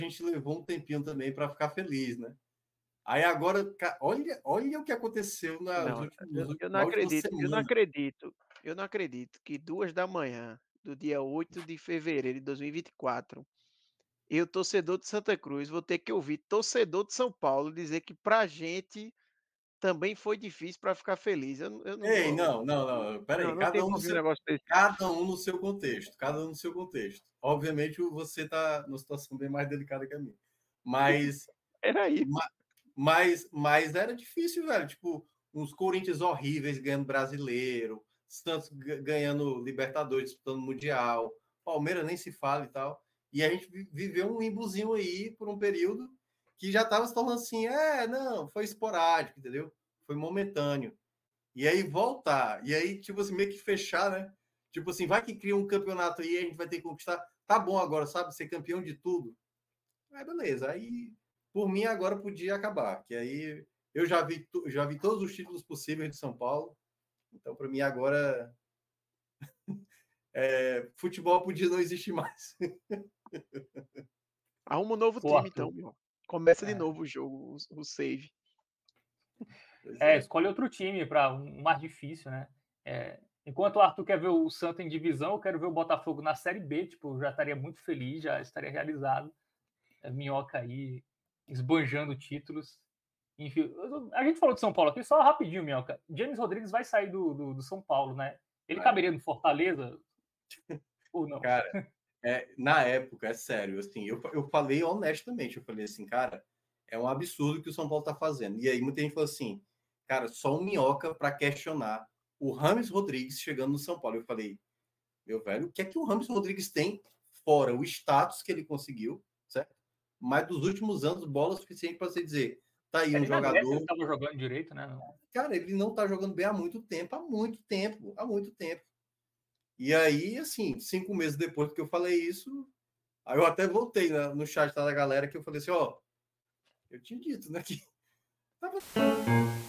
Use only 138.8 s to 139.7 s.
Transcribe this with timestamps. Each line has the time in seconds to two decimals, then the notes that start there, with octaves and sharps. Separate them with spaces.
138.96 A3 C#4
139.27 A#2